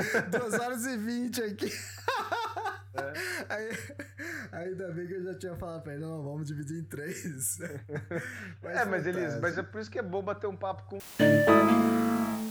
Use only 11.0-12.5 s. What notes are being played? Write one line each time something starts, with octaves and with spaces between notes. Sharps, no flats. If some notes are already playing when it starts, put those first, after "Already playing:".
A2 D3 D#4 D5
G#1 A3 E4 D#6
A#3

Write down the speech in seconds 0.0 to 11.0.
Duas horas e vinte aqui. É. Aí, ainda bem que eu já tinha falado pra ele, não, vamos dividir em três. Mas é, mas eles, mas é por isso que é bom bater um papo com